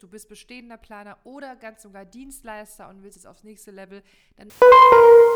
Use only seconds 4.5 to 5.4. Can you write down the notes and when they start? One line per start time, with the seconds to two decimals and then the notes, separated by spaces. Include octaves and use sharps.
4.62 B4
4.72 C6
4.82 C6
4.92 A#4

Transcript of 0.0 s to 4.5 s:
du bist bestehender Planer oder ganz sogar Dienstleister und willst jetzt aufs nächste Level, dann